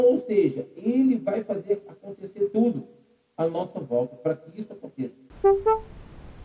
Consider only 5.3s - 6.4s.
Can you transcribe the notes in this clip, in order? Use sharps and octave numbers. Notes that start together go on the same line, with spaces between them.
G4
A4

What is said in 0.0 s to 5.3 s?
ou seja, ele vai fazer acontecer tudo à nossa volta para que isso aconteça.